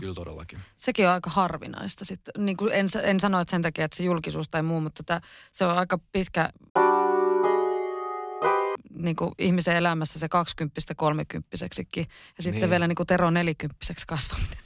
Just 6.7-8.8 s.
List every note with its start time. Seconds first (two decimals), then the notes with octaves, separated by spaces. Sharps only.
6.75 G3 D4 F#4
7.43 G#4 D#5
8.42 G4 B4 C5 D#5